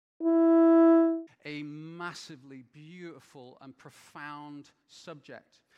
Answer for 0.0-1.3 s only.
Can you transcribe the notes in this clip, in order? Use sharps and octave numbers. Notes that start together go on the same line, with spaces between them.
E4